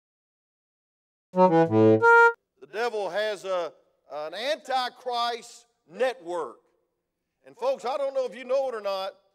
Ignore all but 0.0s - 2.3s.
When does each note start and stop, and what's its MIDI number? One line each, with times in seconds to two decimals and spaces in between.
1.36 1.45 54
1.48 1.62 52
1.68 1.94 45
2.02 2.27 70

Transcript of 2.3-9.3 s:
The devil has a, an antichrist network. And folks, I don't know if you know it or not,